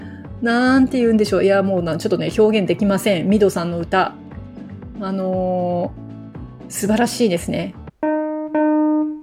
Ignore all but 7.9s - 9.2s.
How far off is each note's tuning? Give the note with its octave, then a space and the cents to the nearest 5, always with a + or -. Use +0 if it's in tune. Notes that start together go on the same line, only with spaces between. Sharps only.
D#4 -20
D#4 -35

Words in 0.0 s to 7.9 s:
なんて言うんでしょう。いや、もうな、ちょっとね、表現できません。ミドさんの歌。あの、素晴らしいですね。